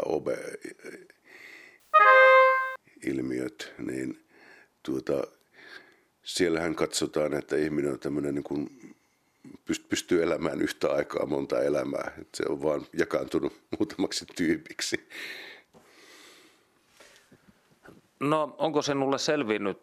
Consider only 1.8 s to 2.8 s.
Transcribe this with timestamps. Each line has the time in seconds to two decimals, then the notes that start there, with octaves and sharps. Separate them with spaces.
1.94 D#5
2.00 G#4
2.05 C5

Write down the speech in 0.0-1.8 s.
OBE-ilmiöt,